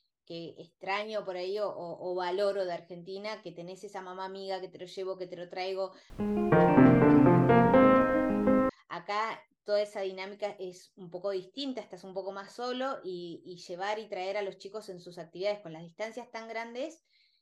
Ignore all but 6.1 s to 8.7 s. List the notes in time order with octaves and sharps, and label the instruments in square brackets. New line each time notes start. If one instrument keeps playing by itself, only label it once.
[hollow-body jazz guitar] G#3
F4
[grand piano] D#3 [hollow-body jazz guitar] F3
[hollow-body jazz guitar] D4
[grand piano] C3
[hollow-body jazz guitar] A#3
[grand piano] D3 [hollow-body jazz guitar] D4
[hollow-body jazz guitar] C3
[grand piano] F3
[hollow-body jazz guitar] C3
[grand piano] A#3 [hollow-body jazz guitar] A#4
[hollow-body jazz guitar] G#3
[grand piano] C4
[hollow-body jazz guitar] D#4
D#4
D#4
G#3
[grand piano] C4 [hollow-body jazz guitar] C5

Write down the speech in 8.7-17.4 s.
Acá toda esa dinámica es un poco distinta, estás un poco más solo y, llevar y traer a los chicos en sus actividades con las distancias tan grandes,